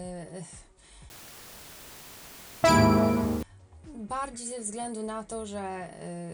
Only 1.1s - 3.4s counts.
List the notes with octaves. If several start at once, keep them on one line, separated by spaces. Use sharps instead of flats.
D#2 G#2 E4 D7